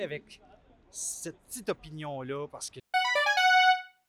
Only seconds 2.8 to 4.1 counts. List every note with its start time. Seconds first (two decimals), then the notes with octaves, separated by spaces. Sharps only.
2.94 F#5
3.05 B5
3.15 D5
3.26 G#5
3.37 F#5